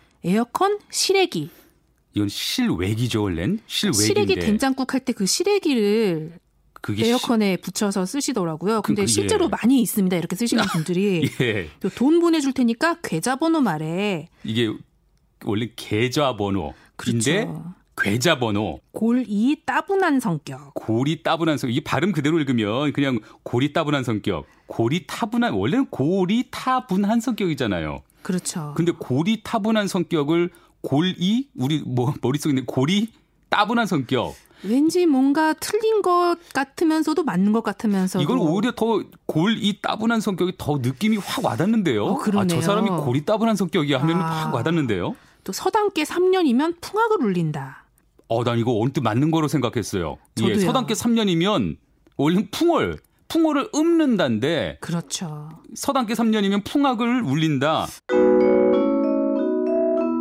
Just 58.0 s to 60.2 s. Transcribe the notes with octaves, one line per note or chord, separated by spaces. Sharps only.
G#3 B3 D#4 F#4 B4
C#5
A3 C#4 E4
D#5
B3 D#4 F#4
E5
B3 E4